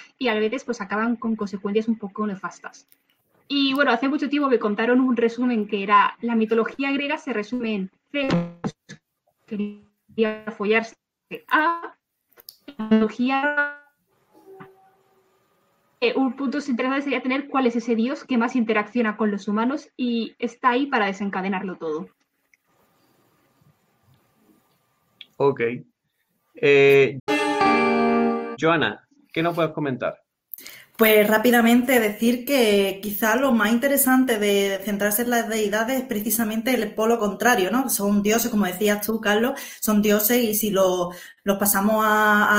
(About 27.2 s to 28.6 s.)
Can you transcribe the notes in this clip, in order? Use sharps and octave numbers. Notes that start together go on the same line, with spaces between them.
D4 G#4
A#3 G4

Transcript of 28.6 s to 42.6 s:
Joana, ¿qué nos puedes comentar? Pues rápidamente decir que quizá lo más interesante de centrarse en las deidades es precisamente el polo contrario, ¿no? Son dioses, como decías tú, Carlos, son dioses y si los pasamos a,